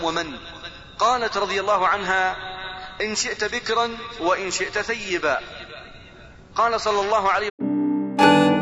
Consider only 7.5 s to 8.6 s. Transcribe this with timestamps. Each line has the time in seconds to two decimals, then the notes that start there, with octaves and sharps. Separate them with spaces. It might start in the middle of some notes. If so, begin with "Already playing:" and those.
7.60 C2 D4
8.19 G1 D#3 B3 D4 G#5 A5 F#6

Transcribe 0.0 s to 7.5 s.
ومن؟ قالت رضي الله عنها إن شئت بكرا وإن شئت ثيبا. قال صلى الله عليه